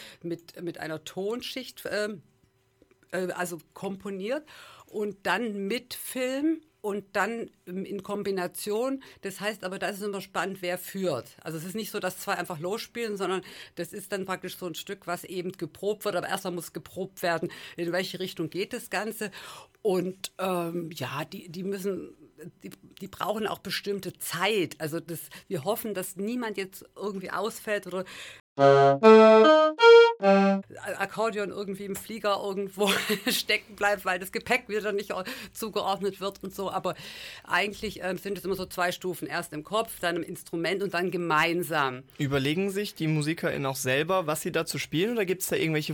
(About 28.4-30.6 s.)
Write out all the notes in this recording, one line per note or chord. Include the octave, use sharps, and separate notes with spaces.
C#3
A3
D#4
A#4
G3